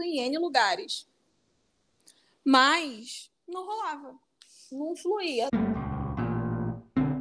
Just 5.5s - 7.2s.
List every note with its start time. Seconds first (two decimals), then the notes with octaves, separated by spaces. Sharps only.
5.53 G1 G3 A3 A#3
5.74 D#1 C#2
6.17 A1 A#2
6.97 B1 D3 C4